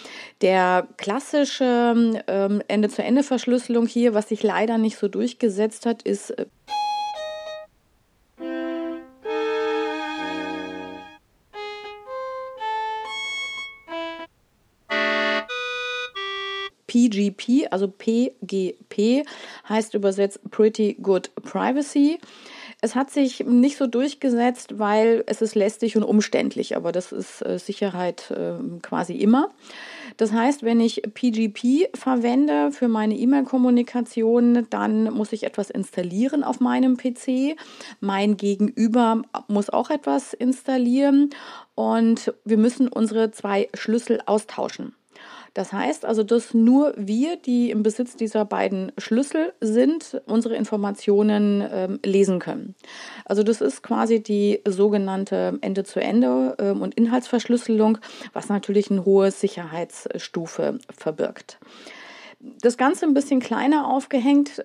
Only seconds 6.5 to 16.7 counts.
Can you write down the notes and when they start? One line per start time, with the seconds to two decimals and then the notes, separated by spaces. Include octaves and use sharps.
6.68 G#5
7.16 D#5
8.41 C4 E4
9.26 D#4 A4 G#5
10.19 F#2
11.54 G#4
12.07 C5
12.58 A4
13.06 C#6
13.88 E4
14.90 A3 D4 F#4 G#4 D5 E5
15.49 B4 D#6
16.15 G4 C#6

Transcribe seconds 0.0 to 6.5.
Der klassische ähm, Ende-zu-Ende-Verschlüsselung hier, was sich leider nicht so durchgesetzt hat, ist